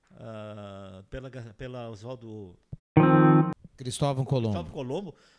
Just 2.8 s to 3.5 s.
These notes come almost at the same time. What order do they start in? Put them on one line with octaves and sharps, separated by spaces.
D#3 F3 C4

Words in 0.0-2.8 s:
ah, pela, pela Oswaldo